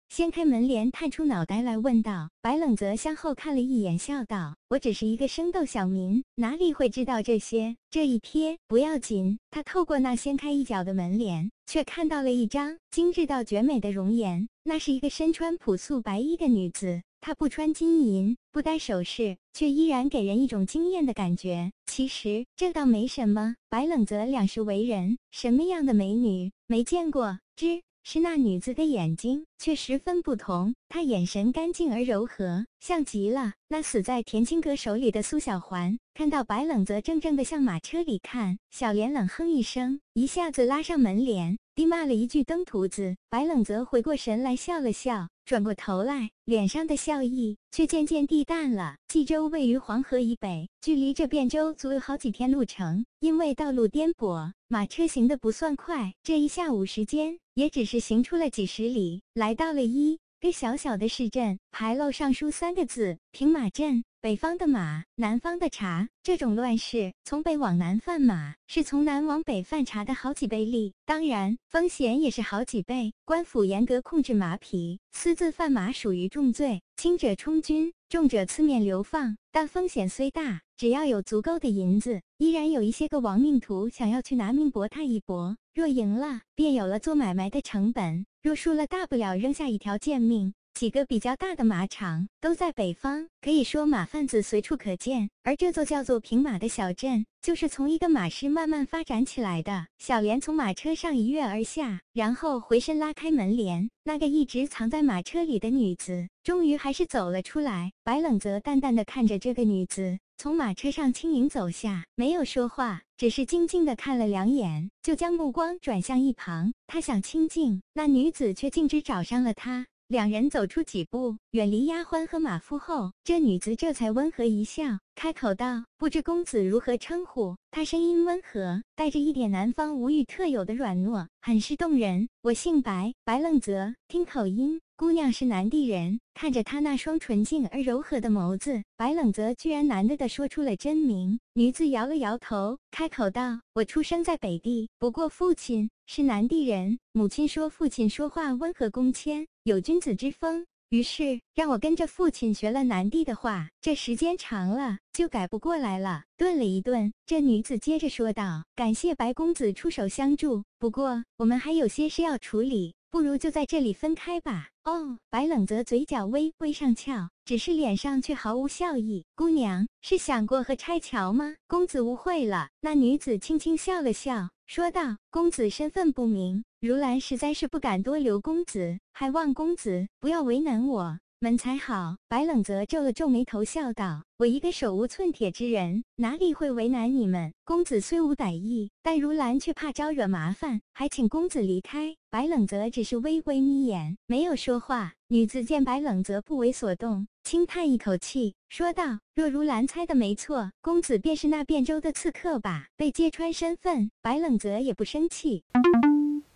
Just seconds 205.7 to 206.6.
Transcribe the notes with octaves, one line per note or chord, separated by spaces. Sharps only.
B3
F4
A#3
D4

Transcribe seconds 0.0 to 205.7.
掀开门帘，探出脑袋来问道：“白冷泽向后看了一眼，笑道：‘我只是一个生豆小民，哪里会知道这些？’这一瞥不要紧。他透过那掀开一角的门帘，却看到了一张精致到绝美的容颜。那是一个身穿朴素白衣的女子，她不穿金银，不戴首饰，却依然给人一种惊艳的感觉。其实这倒没什么。白冷泽两世为人，什么样的美女没见过？之。”是那女子的眼睛却十分不同，她眼神干净而柔和，像极了那死在田青阁手里的苏小环。看到白冷则怔怔地向马车里看，小莲冷哼一声，一下子拉上门帘，低骂了一句“登徒子”。白冷泽回过神来，笑了笑。转过头来，脸上的笑意却渐渐地淡了。冀州位于黄河以北，距离这汴州足有好几天路程。因为道路颠簸，马车行的不算快。这一下午时间，也只是行出了几十里，来到了一个小小的市镇。牌楼上书三个字：平马镇。北方的马，南方的茶。这种乱世，从北往南贩马，是从南往北贩茶的好几倍利，当然风险也是好几倍。官府严格控制马匹，私自贩马属于重罪，轻者充军，重者刺面流放。但风险虽大，只要有足够的银子，依然有一些个亡命徒想要去拿命搏他一搏。若赢了，便有了做买卖的成本；若输了，大不了扔下一条贱命。几个比较大的马场都在北方，可以说马贩子随处可见。而这座叫做平马的小镇，就是从一个马市慢慢发展起来的。小莲从马车上一跃而下，然后回身拉开门帘，那个一直藏在马车里的女子，终于还是走了出来。白冷泽淡淡的看着这个女子从马车上轻盈走下，没有说话，只是静静的看了两眼，就将目光转向一旁。他想清静，那女子却径直找上了他。两人走出几步，远离丫鬟和马夫后，这女子这才温和一笑，开口道：“不知公子如何称呼？”她声音温和，带着一点南方吴语特有的软糯，很是动人。我姓白，白冷泽。听口音，姑娘是南地人。看着她那双纯净而柔和的眸子，白冷泽居然难得的说出了真名。女子摇了摇头，开口道：“我出生在北地，不过父亲是南地人。母亲说父亲说话温和恭谦。”有君子之风，于是让我跟着父亲学了南帝的话。这时间长了，就改不过来了。顿了一顿，这女子接着说道：“感谢白公子出手相助，不过我们还有些事要处理，不如就在这里分开吧。”哦，白冷泽嘴角微微上翘，只是脸上却毫无笑意。姑娘是想过和拆桥吗？公子误会了。那女子轻轻笑了笑，说道：“公子身份不明。”如兰实在是不敢多留公子，还望公子不要为难我们才好。白冷泽皱了皱眉头，笑道：“我一个手无寸铁之人，哪里会为难你们？公子虽无歹意，但如兰却怕招惹麻烦，还请公子离开。”白冷泽只是微微眯眼，没有说话。女子见白冷泽不为所动，轻叹一口气，说道：“若如兰猜的没错，公子便是那汴州的刺客吧？”被揭穿身份，白冷泽也不生气。